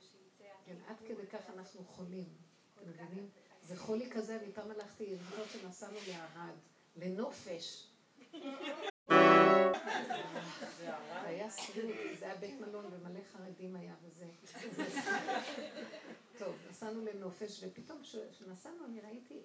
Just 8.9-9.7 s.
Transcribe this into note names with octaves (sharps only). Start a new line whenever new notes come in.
E3 G3 C#4 F#4 C#5 E5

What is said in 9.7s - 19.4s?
זה היה סביב, זה היה בית מלון ומלא חרדים היה וזה. טוב, נסענו לנופש, ופתאום כש- כשנסענו אני ראיתי,